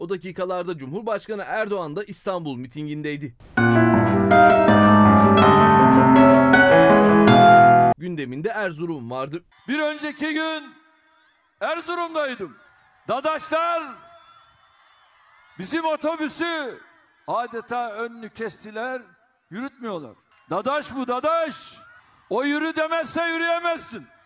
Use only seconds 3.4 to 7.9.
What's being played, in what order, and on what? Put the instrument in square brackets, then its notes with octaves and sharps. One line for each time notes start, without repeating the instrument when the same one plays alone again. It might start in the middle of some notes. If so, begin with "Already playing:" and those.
[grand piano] A#2 [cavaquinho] F#5
[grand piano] E4
G2
G3
[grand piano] D#4 [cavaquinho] F5
[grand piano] D#4 [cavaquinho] E5
[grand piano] G#2 [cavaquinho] D5
[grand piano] A3
F#2
G3
[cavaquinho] E5
[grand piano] D3 [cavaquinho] D#5
[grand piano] A3
C3
C3
[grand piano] C#4 [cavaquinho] E5
[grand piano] C#4
[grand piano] C#4 [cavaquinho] F#5
[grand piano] E3
G#3
E3
[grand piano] B2 [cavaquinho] F5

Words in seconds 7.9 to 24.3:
Gündeminde Erzurum vardı. Bir önceki gün Erzurum'daydım. Dadaşlar bizim otobüsü adeta önünü kestiler, yürütmüyorlar. Dadaş bu dadaş. O yürü demezse yürüyemezsin.